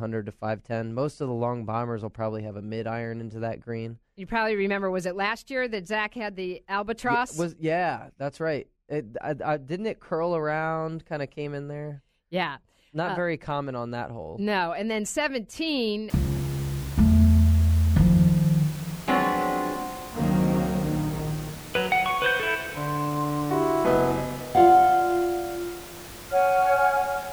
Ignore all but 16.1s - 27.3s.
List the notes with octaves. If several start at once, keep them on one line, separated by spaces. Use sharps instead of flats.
C#2
E2 A3
D#3 F3
F3 F#3 G#3 B3 C4 D4
C#2 G2 D#3 F#3 A#3 C4
A#1 D#3
F#3 B4
F#5
C#6
B4 C5 G6
E4 A4
D3 C6
E4 F#4 G4
F#1 B3 D#5
F4 D5 F5 F#5
C#5 F#5 G#5 F6